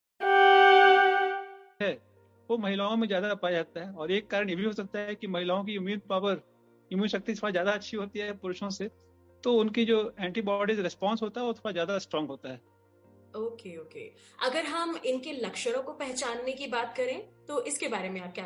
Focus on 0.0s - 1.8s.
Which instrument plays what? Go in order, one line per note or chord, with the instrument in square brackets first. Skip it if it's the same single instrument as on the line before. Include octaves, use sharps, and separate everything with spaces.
[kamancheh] G4 F#5